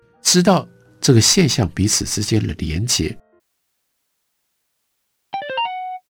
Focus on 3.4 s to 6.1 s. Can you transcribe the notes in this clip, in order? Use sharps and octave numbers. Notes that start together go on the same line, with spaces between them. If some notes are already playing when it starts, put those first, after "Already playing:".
G5
D5
C5
A#5
F#5